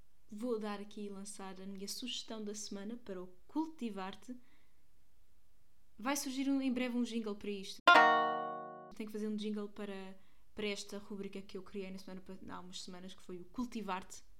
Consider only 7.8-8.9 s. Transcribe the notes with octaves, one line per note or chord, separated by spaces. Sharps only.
F4
D#3 F#3 A#3 F#4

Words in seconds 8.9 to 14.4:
Eu tenho que fazer um jingle para, para esta rubrica que eu criei na semana, há umas semanas, que foi o Cultivar-te.